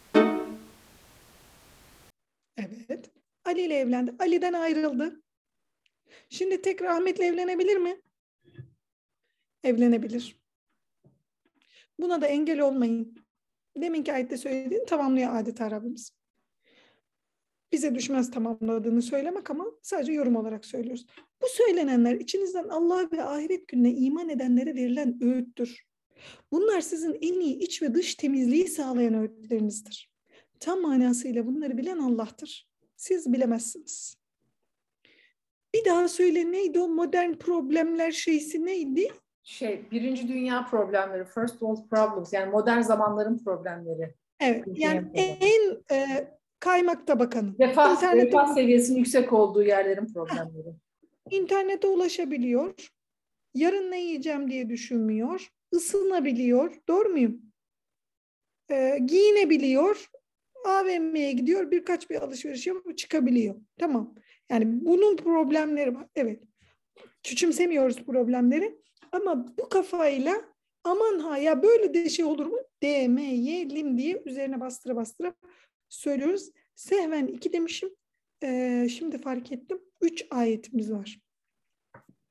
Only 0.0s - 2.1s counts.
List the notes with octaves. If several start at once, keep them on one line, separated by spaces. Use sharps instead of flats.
A3 D#4 F#4 A4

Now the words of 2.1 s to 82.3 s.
Evet. Ali ile evlendi. Ali'den ayrıldı. Şimdi tekrar Ahmet'le evlenebilir mi? Evlenebilir. Buna da engel olmayın. Deminki ayette söylediğini tamamlıyor adeta Rabbimiz. Bize düşmez tamamladığını söylemek ama sadece yorum olarak söylüyoruz. Bu söylenenler içinizden Allah ve ahiret gününe iman edenlere verilen öğüttür. Bunlar sizin en iyi iç ve dış temizliği sağlayan öğütlerinizdir. Tam manasıyla bunları bilen Allah'tır. Siz bilemezsiniz. Bir daha söyle neydi o modern problemler şeysi neydi? Şey, birinci dünya problemleri, first world problems yani modern zamanların problemleri. Evet. Yani en e, kaymakta bakanı. Refah, İnternete, refah seviyesinin yüksek olduğu yerlerin problemleri. İnternete ulaşabiliyor. Yarın ne yiyeceğim diye düşünmüyor. Isınabiliyor. Doğru muyum? Ee, giyinebiliyor. AVM'ye gidiyor. Birkaç bir alışveriş yapıp çıkabiliyor. Tamam. Yani bunun problemleri var. Evet. Küçümsemiyoruz problemleri. Ama bu kafayla aman ha ya böyle de şey olur mu? Demeyelim diye üzerine bastıra bastıra söylüyoruz. Sehven iki demişim. Ee, şimdi fark ettim. Üç ayetimiz var.